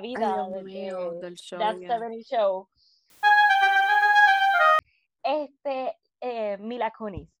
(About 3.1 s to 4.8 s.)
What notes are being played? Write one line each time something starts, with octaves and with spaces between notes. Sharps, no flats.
G#5
G#5
G5
G5
G5
G#5
G#5
G#5
G5
G5
F5
D#5